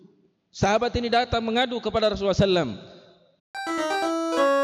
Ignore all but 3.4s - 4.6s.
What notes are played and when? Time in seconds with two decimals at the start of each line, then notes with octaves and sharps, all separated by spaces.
3.55 G5
3.67 E4 E5
3.78 D#4 D#5
3.89 G4 G5
4.02 E4 E5
4.32 B4
4.37 C#4 C#5